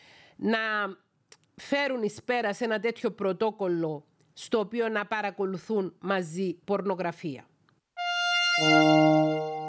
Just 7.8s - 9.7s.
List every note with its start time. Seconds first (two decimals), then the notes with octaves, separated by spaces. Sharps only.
7.99 F5
8.60 D#3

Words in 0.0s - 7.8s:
να φέρουν εις πέρας σε ένα τέτοιο πρωτόκολλο στο οποίο να παρακολουθούν μαζί πορνογραφία.